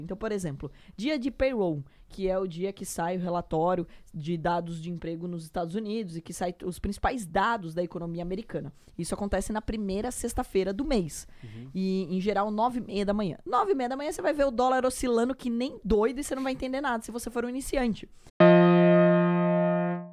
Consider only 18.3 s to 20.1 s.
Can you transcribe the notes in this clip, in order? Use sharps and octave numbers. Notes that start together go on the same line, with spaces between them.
F3 D#5